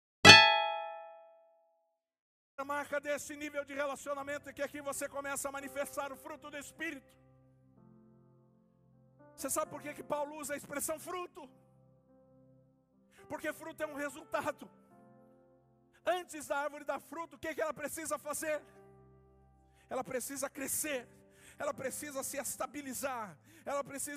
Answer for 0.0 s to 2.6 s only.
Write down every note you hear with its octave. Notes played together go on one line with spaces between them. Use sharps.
E5 G#5 A5